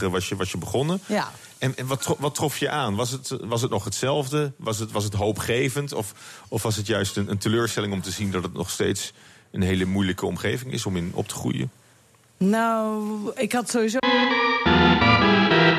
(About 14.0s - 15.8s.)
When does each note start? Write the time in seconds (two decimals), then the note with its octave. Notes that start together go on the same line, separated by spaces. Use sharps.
14.03 B3 C4 B4 G#5
14.31 A#4 D6
14.66 E2 F#3 G#3 B3 F4 A5
15.01 A2 B3 D5 F5 B5 D6
15.21 G3 E4 G#4
15.51 E3 E4 F4 G4 A#4 B4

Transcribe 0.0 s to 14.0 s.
was je, was je begonnen. Ja. En, en wat, trof, wat, trof je aan? Was het, was het nog hetzelfde? Was het, was het hoopgevend? Of, of was het juist een, een teleurstelling om te zien dat het nog steeds een hele moeilijke omgeving is om in op te groeien? Nou, ik had sowieso.